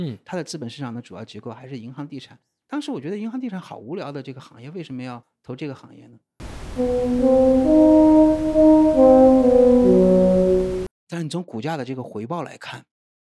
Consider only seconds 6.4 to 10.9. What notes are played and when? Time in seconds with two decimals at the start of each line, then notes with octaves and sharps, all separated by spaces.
6.78 B3
7.21 C4
7.65 D#4
8.53 D#4
8.97 C4
9.40 B3
9.84 F#3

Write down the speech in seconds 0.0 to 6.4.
嗯，它的资本市场的主要结构还是银行地产。当时我觉得银行地产好无聊的这个行业，为什么要投这个行业呢？